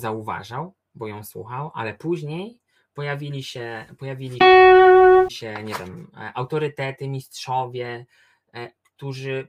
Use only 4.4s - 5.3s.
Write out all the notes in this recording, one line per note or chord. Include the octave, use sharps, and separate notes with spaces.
F#4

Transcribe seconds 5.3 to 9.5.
się, nie wiem, autorytety, mistrzowie, którzy